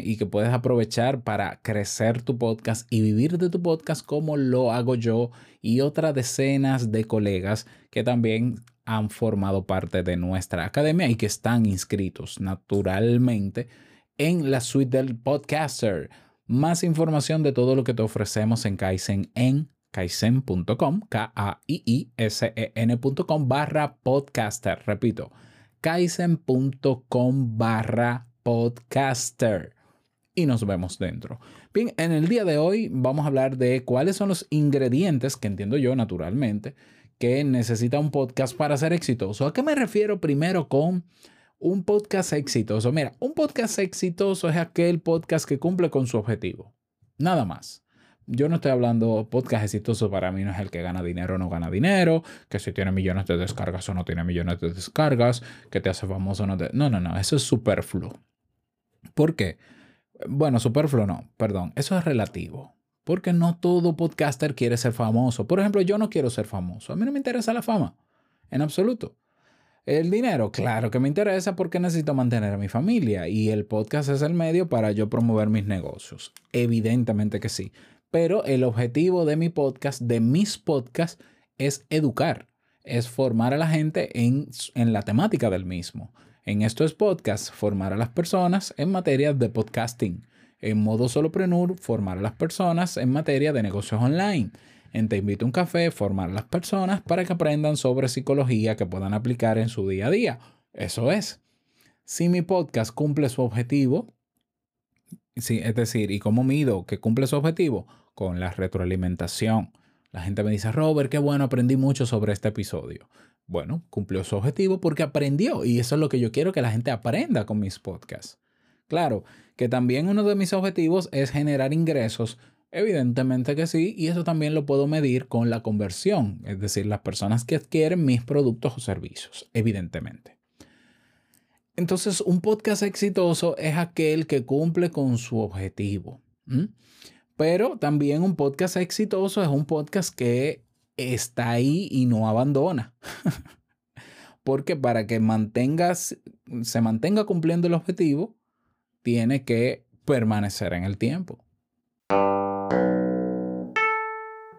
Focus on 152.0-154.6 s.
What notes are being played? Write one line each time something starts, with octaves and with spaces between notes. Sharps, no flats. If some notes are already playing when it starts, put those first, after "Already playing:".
G2
B1
A4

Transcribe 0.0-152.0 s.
y que puedes aprovechar para crecer tu podcast y vivir de tu podcast como lo hago yo y otras decenas de colegas que también han formado parte de nuestra academia y que están inscritos naturalmente en la suite del podcaster. Más información de todo lo que te ofrecemos en Kaizen en kaizen.com, K-A-I-I-S-E-N.com barra podcaster. Repito, kaizen.com barra podcaster. Y nos vemos dentro. Bien, en el día de hoy vamos a hablar de cuáles son los ingredientes que entiendo yo naturalmente que necesita un podcast para ser exitoso. ¿A qué me refiero primero con un podcast exitoso? Mira, un podcast exitoso es aquel podcast que cumple con su objetivo. Nada más. Yo no estoy hablando podcast exitoso para mí no es el que gana dinero o no gana dinero, que si tiene millones de descargas o no tiene millones de descargas, que te hace famoso o no te... No, no, no, eso es superfluo. ¿Por qué? Bueno, superfluo no, perdón, eso es relativo. Porque no todo podcaster quiere ser famoso. Por ejemplo, yo no quiero ser famoso. A mí no me interesa la fama, en absoluto. El dinero, claro que me interesa porque necesito mantener a mi familia y el podcast es el medio para yo promover mis negocios. Evidentemente que sí. Pero el objetivo de mi podcast, de mis podcasts, es educar, es formar a la gente en, en la temática del mismo. En estos podcasts, formar a las personas en materia de podcasting. En modo soloprenur, formar a las personas en materia de negocios online. En Te invito a un café, formar a las personas para que aprendan sobre psicología que puedan aplicar en su día a día. Eso es. Si mi podcast cumple su objetivo, sí, es decir, ¿y cómo mido que cumple su objetivo? Con la retroalimentación. La gente me dice, Robert, qué bueno, aprendí mucho sobre este episodio. Bueno, cumplió su objetivo porque aprendió y eso es lo que yo quiero que la gente aprenda con mis podcasts. Claro, que también uno de mis objetivos es generar ingresos. Evidentemente que sí, y eso también lo puedo medir con la conversión, es decir, las personas que adquieren mis productos o servicios, evidentemente. Entonces, un podcast exitoso es aquel que cumple con su objetivo. Pero también un podcast exitoso es un podcast que está ahí y no abandona. Porque para que mantengas, se mantenga cumpliendo el objetivo, tiene que permanecer en el tiempo.